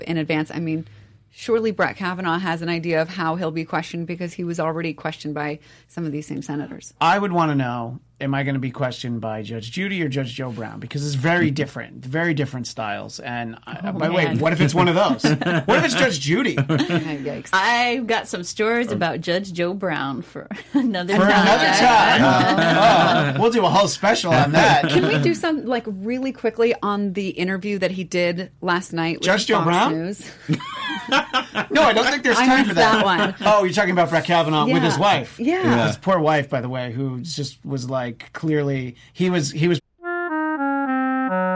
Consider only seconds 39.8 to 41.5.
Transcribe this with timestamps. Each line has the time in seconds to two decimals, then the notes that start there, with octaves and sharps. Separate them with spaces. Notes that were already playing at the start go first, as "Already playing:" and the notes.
40.01 F4
40.29 D#4
40.58 C#4
40.87 C4
41.29 F#3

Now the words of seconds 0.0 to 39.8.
in advance? I mean. Surely Brett Kavanaugh has an idea of how he'll be questioned because he was already questioned by some of these same senators. I would want to know: Am I going to be questioned by Judge Judy or Judge Joe Brown? Because it's very mm-hmm. different, very different styles. And I, oh, by the way, what if it's one of those? what if it's Judge Judy Yikes. I've got some stories about Judge Joe Brown for another time. another time? Oh, we'll do a whole special on that. Can we do some like really quickly on the interview that he did last night? With Judge Joe Fox Brown? News? No, I don't think there's I time missed for that. that one. Oh, you're talking about Brett Kavanaugh with his wife. Yeah. his poor wife, by the way, who just was like clearly he was he was